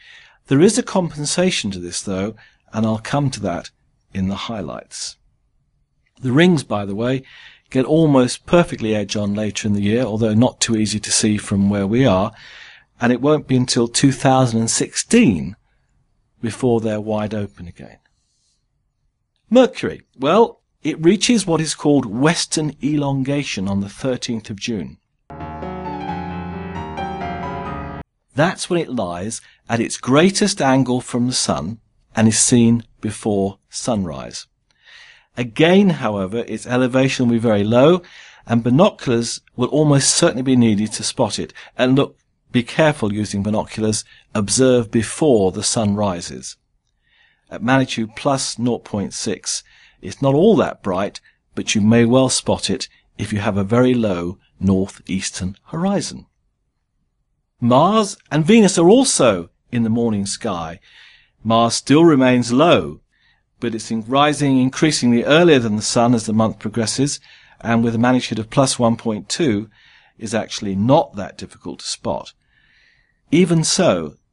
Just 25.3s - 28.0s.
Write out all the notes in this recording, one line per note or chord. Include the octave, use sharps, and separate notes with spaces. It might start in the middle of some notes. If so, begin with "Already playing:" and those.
Already playing: D#2 C#3
D#2
F#3
D3 A5
G#5
G5
F2 G#5
F2
G3
D#2 A#5
F#3 G5
F1 F5
C#3 B5
D2 D#6